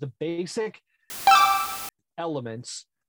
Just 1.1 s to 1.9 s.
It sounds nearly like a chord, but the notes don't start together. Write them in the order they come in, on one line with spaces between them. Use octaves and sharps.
G5 E6 D6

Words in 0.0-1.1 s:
the basic